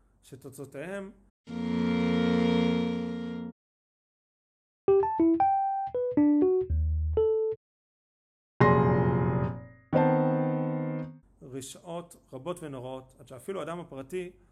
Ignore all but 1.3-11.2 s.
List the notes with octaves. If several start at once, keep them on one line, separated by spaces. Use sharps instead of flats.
F2 A#3 A#4
G4
A5
E4
G5
B4
D4
F#4
D#2
A4
F1 F#2 A#2 G#4 C6 A#6
D#3 B3 C4 C5 A5